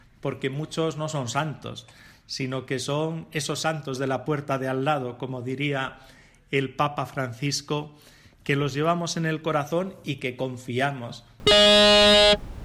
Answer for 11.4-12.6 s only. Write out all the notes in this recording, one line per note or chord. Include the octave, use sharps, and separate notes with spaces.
G#4 D#5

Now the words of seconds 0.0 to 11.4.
porque muchos no son santos, sino que son esos santos de la puerta de al lado, como diría el Papa Francisco, que los llevamos en el corazón y que confiamos,